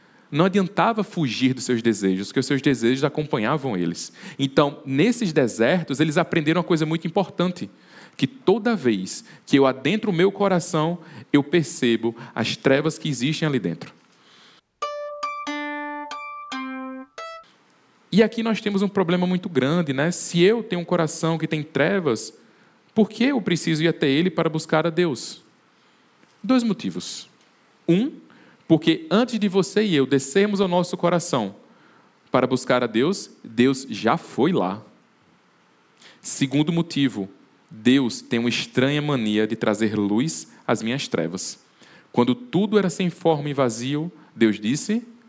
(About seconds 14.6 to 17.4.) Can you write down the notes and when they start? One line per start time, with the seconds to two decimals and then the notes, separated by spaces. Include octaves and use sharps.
14.82 D5
15.23 D6
15.47 D4
16.11 D6
16.52 C4
17.18 E5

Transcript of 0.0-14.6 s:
não adiantava fugir dos seus desejos, porque os seus desejos acompanhavam eles. Então, nesses desertos, eles aprenderam uma coisa muito importante que toda vez que eu adentro o meu coração, eu percebo as trevas que existem ali dentro.